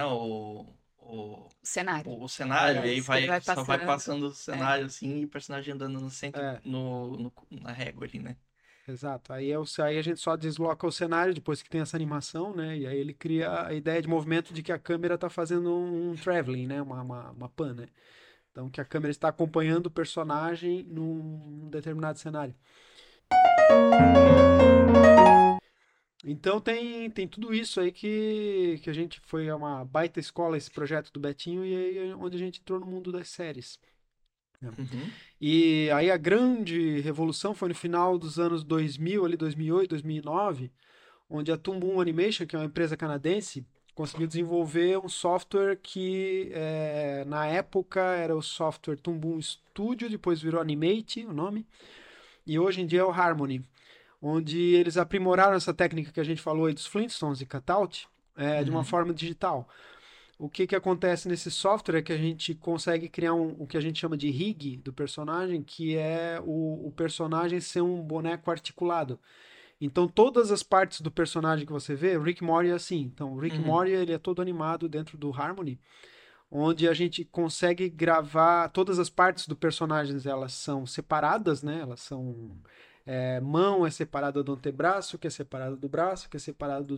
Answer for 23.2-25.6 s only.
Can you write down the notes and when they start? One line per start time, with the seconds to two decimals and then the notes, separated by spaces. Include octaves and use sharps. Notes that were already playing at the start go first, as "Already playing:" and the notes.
23.31 F#5
23.45 F5
23.58 D#5
23.69 A#3 C#5
23.92 F5
23.99 F2
24.15 C#5
24.26 F2 C5
24.37 C#5
24.59 A#3 C5
24.88 A#3
24.94 C#5
25.03 D#5
25.17 F#3 A#5
25.26 G#5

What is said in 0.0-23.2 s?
O, o, O cenário. o cenário, É, e aí vai, vai só vai passando. o cenário assim e o personagem andando no centro, É. no, no- na régua ali, né? Exato. Aí, é o, aí a gente só desloca o cenário depois que tem essa animação, né? E aí ele cria a ideia de movimento de que a câmera está fazendo um, um traveling, né? Uma, uma, uma pan, né? Então que a câmera está acompanhando o personagem num, determinado cenário.